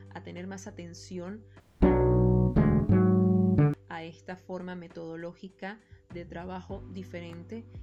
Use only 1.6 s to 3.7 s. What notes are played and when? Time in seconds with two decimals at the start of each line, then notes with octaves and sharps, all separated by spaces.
1.82 B1 B2 F#3 D4
2.56 E1 D2 G#3
2.89 G#2 F#3
3.58 D3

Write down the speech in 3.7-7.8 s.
a esta forma metodológica de trabajo diferente